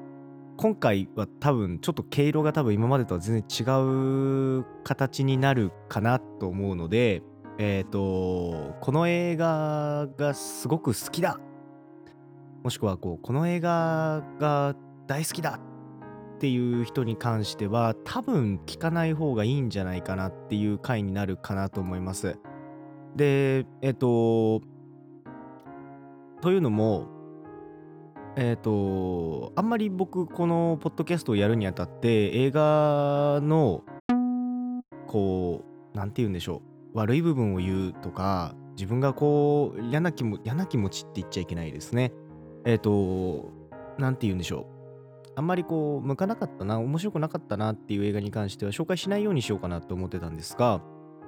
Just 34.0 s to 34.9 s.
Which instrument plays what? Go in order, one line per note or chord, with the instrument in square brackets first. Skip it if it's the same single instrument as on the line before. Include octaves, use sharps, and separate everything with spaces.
[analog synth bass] B3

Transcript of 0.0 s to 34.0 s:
今回は多分ちょっと毛色が多分今までとは全然違う形になるかなと思うのでえっ、とこの映画がすごく好きだ。もしくはこうこの映画が大好きだ。っていう人に関しては多分聞かない方がいいんじゃないかなっていう回になるかなと思います。でえっ、とというのもえっ、とあんまり僕このポッドキャストをやるにあたって映画の